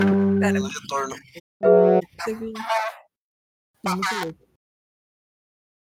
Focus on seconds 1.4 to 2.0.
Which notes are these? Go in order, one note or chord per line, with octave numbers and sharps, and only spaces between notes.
F#3 G#4 B4 E5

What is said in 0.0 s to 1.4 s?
Pera, No retorno.